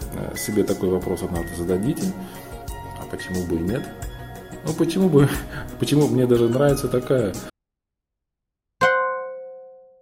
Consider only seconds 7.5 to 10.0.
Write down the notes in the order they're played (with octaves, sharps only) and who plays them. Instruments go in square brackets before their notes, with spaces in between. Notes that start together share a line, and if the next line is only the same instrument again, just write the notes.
[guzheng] C5 F#5 C6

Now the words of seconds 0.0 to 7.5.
э, себе такой вопрос однажды зададите, а почему бы и нет, ну почему бы, почему мне даже нравится такая